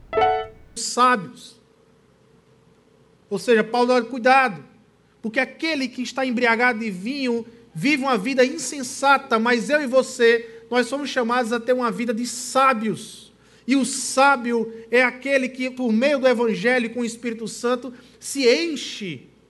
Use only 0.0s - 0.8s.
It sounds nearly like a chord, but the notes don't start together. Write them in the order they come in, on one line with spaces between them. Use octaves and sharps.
E5 A4 F#5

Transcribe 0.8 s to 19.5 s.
sábios. Ou seja, Paulo, cuidado. Porque aquele que está embriagado de vinho vive uma vida insensata, mas eu e você, nós somos chamados a ter uma vida de sábios. E o sábio é aquele que, por meio do Evangelho com o Espírito Santo, se enche,